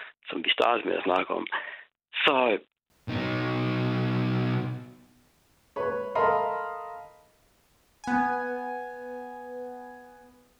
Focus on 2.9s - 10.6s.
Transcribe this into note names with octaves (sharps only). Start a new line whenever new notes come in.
B2 D#4
B4 C#5
A4 A#4 D#5 F5 B5 C6
B3 G#5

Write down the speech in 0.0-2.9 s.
som vi startede med at snakke om, så, øh,